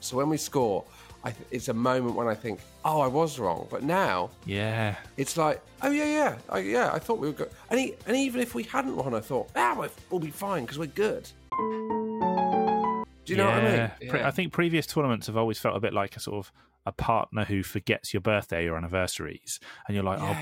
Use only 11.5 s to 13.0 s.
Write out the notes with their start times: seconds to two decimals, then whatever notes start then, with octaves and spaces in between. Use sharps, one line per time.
11.52 C6
11.58 A3 B5
11.90 A3 A#5
12.21 F#3 A5
12.37 G#5
12.52 A3 G5
12.67 G#5
12.84 B5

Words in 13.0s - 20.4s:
Do you know what I mean? Yeah. Pre- I think previous tournaments have always felt a bit like a sort of a partner who forgets your birthday or anniversaries, and you're like, Yeah.